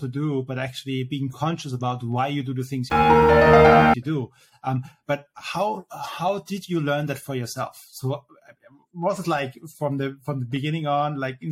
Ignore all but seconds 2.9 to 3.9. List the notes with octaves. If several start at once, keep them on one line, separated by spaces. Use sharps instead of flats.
D#2 G#5
D#3 A#5
D#2 D5
D#3 D#5
F5
D#2 G5